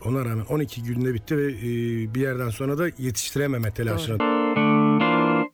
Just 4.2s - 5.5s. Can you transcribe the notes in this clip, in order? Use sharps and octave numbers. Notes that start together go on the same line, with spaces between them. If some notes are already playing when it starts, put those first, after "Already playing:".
Already playing: A#3 D4 A4 C5
D3 A3 D4
E3 A#3 D4 F4 C5